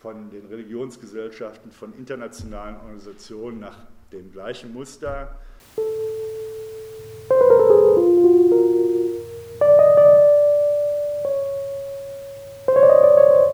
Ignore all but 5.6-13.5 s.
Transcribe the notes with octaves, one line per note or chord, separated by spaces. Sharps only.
A4
C5
B4
A#4
A4
G#4
F4
F4
F#4
A#4
D5
D#5
D5
C#5
C5
C#5
D5
D#5
D5
C#5
C5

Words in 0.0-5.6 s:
von den Religionsgesellschaften, von internationalen Organisationen nach dem gleichen Muster,